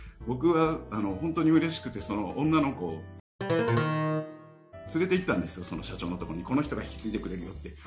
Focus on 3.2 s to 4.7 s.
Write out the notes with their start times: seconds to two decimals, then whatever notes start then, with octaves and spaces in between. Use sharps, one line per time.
3.41 G3
3.50 E3
3.59 A#3
3.68 A#2
3.77 D#3